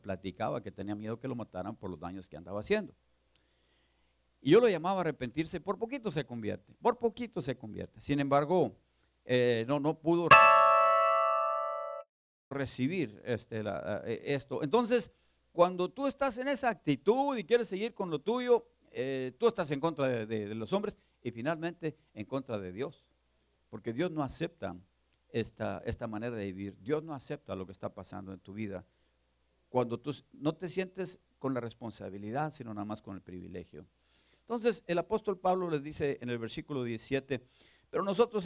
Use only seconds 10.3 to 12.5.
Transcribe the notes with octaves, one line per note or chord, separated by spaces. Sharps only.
C#5 D5 E5 A5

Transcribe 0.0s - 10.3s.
platicaba que tenía miedo que lo mataran por los daños que andaba haciendo. Y yo lo llamaba a arrepentirse, por poquito se convierte, por poquito se convierte. Sin embargo, eh, no, no pudo